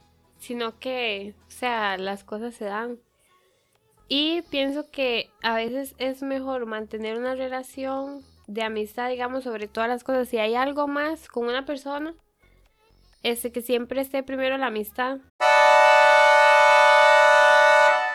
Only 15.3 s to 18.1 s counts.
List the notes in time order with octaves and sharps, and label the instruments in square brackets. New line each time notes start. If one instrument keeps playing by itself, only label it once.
[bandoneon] D5 D#5 F#5 A5 B5 E6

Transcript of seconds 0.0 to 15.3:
sino que, o sea, las cosas se dan. Y pienso que a veces es mejor mantener una relación de amistad, digamos, sobre todas las cosas. Si hay algo más con una persona, este, que siempre esté primero la amistad.